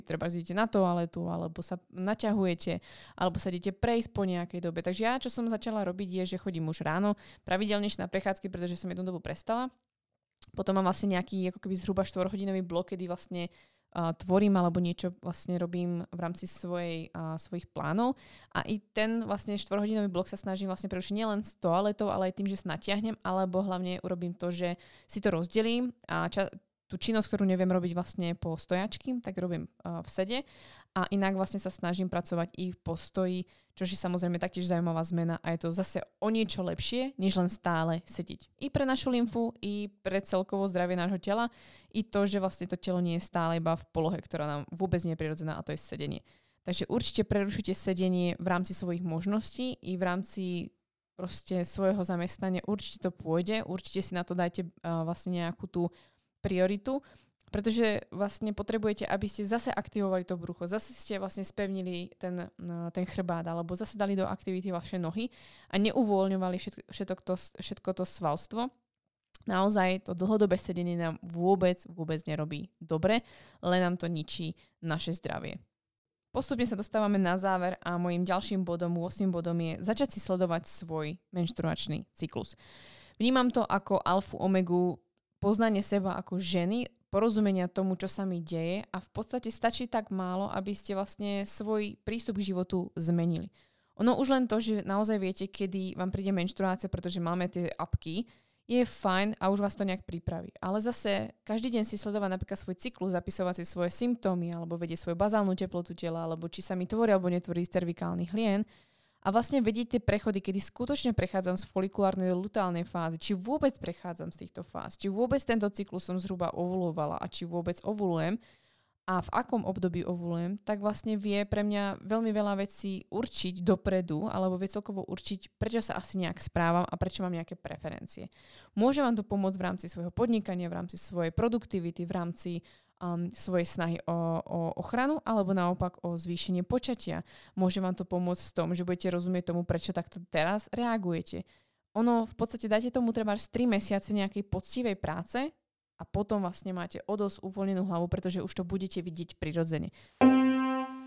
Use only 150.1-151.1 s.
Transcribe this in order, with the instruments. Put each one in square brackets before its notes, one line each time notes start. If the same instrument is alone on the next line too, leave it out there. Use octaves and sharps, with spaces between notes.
[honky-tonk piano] C4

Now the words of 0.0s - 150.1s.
treba idete na toaletu, alebo sa naťahujete, alebo sa idete prejsť po nejakej dobe. Takže ja, čo som začala robiť, je, že chodím už ráno pravidelnejšie na prechádzky, pretože som jednu dobu prestala. Potom mám vlastne nejaký ako keby zhruba 4-hodinový blok, kedy vlastne tvorím alebo niečo vlastne robím v rámci svojej, uh, svojich plánov. A i ten vlastne 4-hodinový blok sa snažím vlastne prerušiť nielen z toaletou, ale aj tým, že sa natiahnem, alebo hlavne urobím to, že si to rozdelím a ča- tú činnosť, ktorú neviem robiť vlastne po stojačky, tak robím uh, v sede a inak vlastne sa snažím pracovať i v postoji, čo je samozrejme taktiež zaujímavá zmena a je to zase o niečo lepšie, než len stále sedieť. I pre našu lymfu, i pre celkovo zdravie nášho tela, i to, že vlastne to telo nie je stále iba v polohe, ktorá nám vôbec nie je prirodzená a to je sedenie. Takže určite prerušite sedenie v rámci svojich možností i v rámci proste svojho zamestnania. Určite to pôjde, určite si na to dajte uh, vlastne nejakú tú prioritu, pretože vlastne potrebujete, aby ste zase aktivovali to brucho, zase ste vlastne spevnili ten, no, ten chrbát, alebo zase dali do aktivity vaše nohy a neuvoľňovali všetko, všetko, to, všetko to svalstvo. Naozaj to dlhodobé sedenie nám vôbec, vôbec nerobí dobre, len nám to ničí naše zdravie. Postupne sa dostávame na záver a môjim ďalším bodom, 8 bodom je začať si sledovať svoj menštruačný cyklus. Vnímam to ako alfu omegu poznanie seba ako ženy, porozumenia tomu, čo sa mi deje a v podstate stačí tak málo, aby ste vlastne svoj prístup k životu zmenili. Ono už len to, že naozaj viete, kedy vám príde menštruácia, pretože máme tie apky, je fajn a už vás to nejak pripraví. Ale zase každý deň si sledovať napríklad svoj cyklus, zapisovať si svoje symptómy alebo vedieť svoju bazálnu teplotu tela, alebo či sa mi tvorí alebo netvorí cervikálny hlien, a vlastne vedieť tie prechody, kedy skutočne prechádzam z folikulárnej do lutálnej fázy, či vôbec prechádzam z týchto fáz, či vôbec tento cyklus som zhruba ovulovala a či vôbec ovulujem a v akom období ovulujem, tak vlastne vie pre mňa veľmi veľa vecí určiť dopredu, alebo vie celkovo určiť, prečo sa asi nejak správam a prečo mám nejaké preferencie. Môže vám to pomôcť v rámci svojho podnikania, v rámci svojej produktivity, v rámci um, svojej snahy o, o ochranu alebo naopak o zvýšenie počatia. Môže vám to pomôcť v tom, že budete rozumieť tomu, prečo takto teraz reagujete. Ono v podstate dáte tomu treba 3 mesiace nejakej poctivej práce a potom vlastne máte o dosť uvoľnenú hlavu, pretože už to budete vidieť prirodzene.